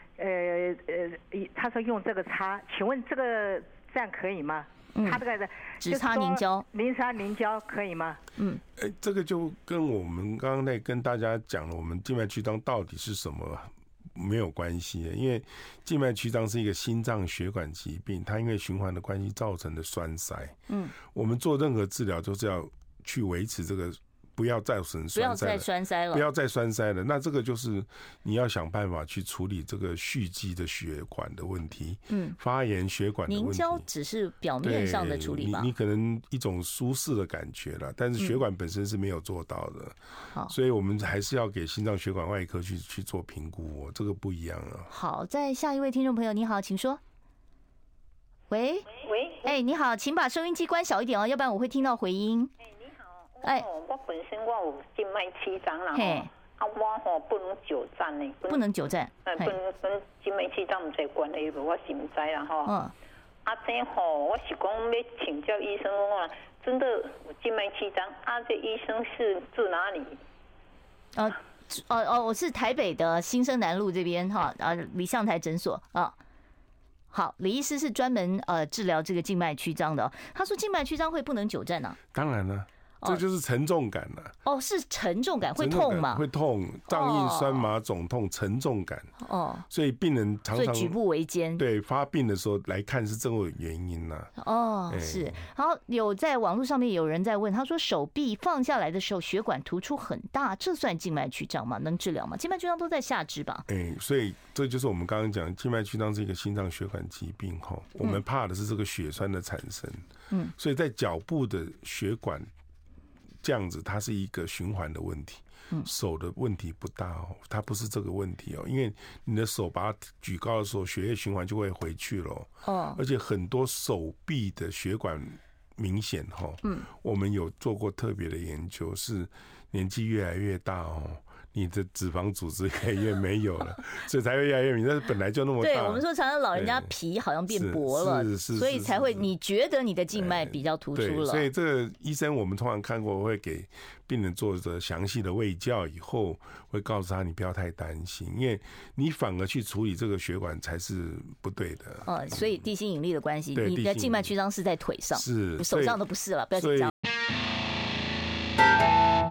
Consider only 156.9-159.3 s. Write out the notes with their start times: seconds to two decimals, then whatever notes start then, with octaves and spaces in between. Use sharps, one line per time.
157.05 A#3
157.29 E2 A2
158.58 C4 G4 A#4 A5
158.80 E3